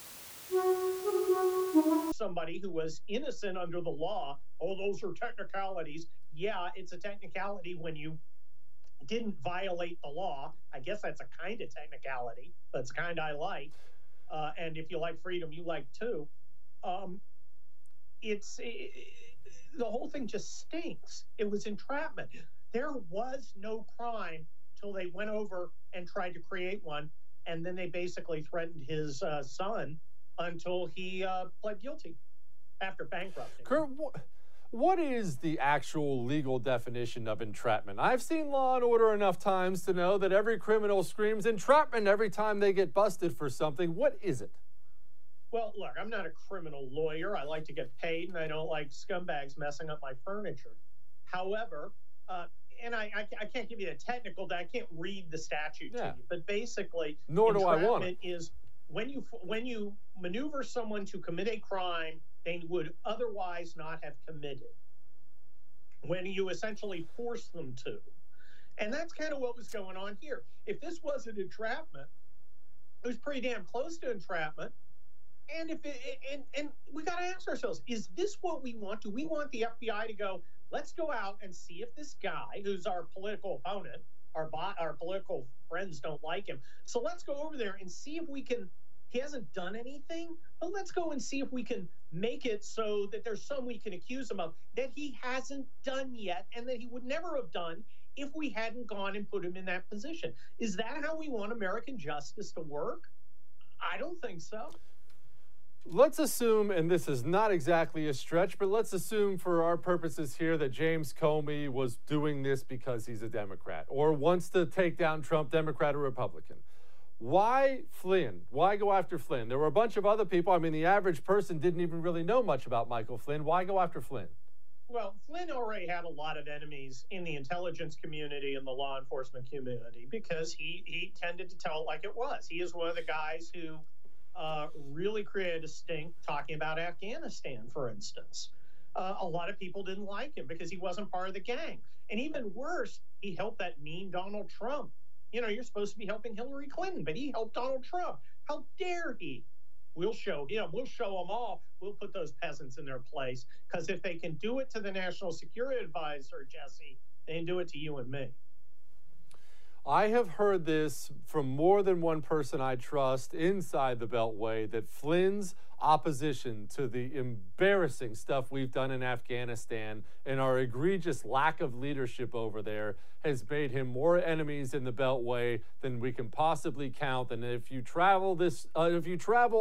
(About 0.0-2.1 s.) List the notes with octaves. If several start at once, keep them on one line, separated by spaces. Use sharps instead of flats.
F#4
G#4
F#4
F#4
D#4
E4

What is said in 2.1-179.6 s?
somebody who was innocent under the law. Oh, those are technicalities. Yeah, it's a technicality when you didn't violate the law. I guess that's a kind of technicality. That's kind I like. Uh, and if you like freedom, you like too um, it's it, the whole thing just stinks. It was entrapment. There was no crime till they went over and tried to create one, and then they basically threatened his uh, son until he uh, pled guilty after bankrupting. Kurt, wh- what is the actual legal definition of entrapment? I've seen Law and Order enough times to know that every criminal screams entrapment every time they get busted for something. What is it? Well, look, I'm not a criminal lawyer. I like to get paid, and I don't like scumbags messing up my furniture. However, uh, and I, I, I, can't give you a technical. I can't read the statute yeah. to you, but basically, nor do I want it. Is when you when you maneuver someone to commit a crime they would otherwise not have committed. When you essentially force them to, and that's kind of what was going on here. If this wasn't entrapment, it was pretty damn close to entrapment and if it, and and we got to ask ourselves: Is this what we want? Do we want the FBI to go? Let's go out and see if this guy, who's our political opponent, our our political friends don't like him. So let's go over there and see if we can. He hasn't done anything, but let's go and see if we can make it so that there's some we can accuse him of that he hasn't done yet, and that he would never have done if we hadn't gone and put him in that position. Is that how we want American justice to work? I don't think so let's assume, and this is not exactly a stretch, but let's assume for our purposes here that James Comey was doing this because he's a Democrat or wants to take down Trump, Democrat or Republican. Why Flynn? Why go after Flynn? There were a bunch of other people. I mean, the average person didn't even really know much about Michael Flynn. Why go after Flynn? Well, Flynn already had a lot of enemies in the intelligence community and the law enforcement community because he, he tended to tell it like it was. He is one of the guys who uh, really created a stink talking about Afghanistan, for instance. Uh, a lot of people didn't like him because he wasn't part of the gang. And even worse, he helped that mean Donald Trump. You know, you're supposed to be helping Hillary Clinton, but he helped Donald Trump. How dare he? We'll show him. We'll show them all. We'll put those peasants in their place. Because if they can do it to the National Security Advisor, Jesse, they can do it to you and me. I have heard this from more than one person I trust inside the Beltway that Flynn's opposition to the embarrassing stuff we've done in Afghanistan and our egregious lack of leadership over there has made him more enemies in the Beltway than we can possibly count. And if you travel this, uh, if you travel